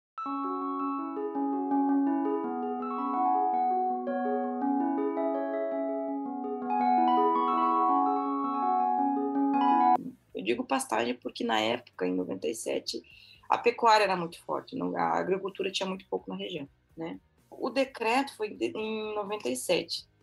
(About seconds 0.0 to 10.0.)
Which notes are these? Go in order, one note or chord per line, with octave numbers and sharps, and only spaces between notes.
E6
C#4 C#6
F#4 E6
C#4 C#6
C#4 E6
E4
G#4
C#4
F#4
C#4
C#4
E4
G#4
B3
G#4
B3 E6
C#6
C#4 B5
E4 F#5
G#5
G#4
B3 F#5
F#4
B3
B3 C#5
G#4
B3
C#4
E4
G#4
C#4 E5
E4 C#5
G#4 E5
C#4 E5
G#4
C#4
B3
G#4
B3
G#5
B3 F#5
E4
B5
G#4
B3 C#6
E6
E4 B5
C#6
G#4 F#5
C#4 G#5
G#4 E6
C#6
C#4
C#6
B3 E6
G#5
F#4 F#5
B3 G#5
C#4
G#4
C#4
B3 G#5
B5
G#5
E4
F#5